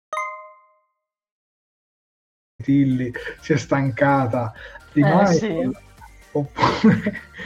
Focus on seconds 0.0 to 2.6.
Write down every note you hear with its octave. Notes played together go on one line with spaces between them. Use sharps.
D#5 C6